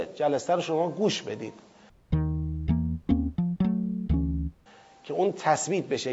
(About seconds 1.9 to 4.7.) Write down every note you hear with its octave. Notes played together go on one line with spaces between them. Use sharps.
D#2 D#3
E2 E3 A#3
D#2 A#3 C4 C#4
F3
F#3 A3
D2 E3 G3 C#4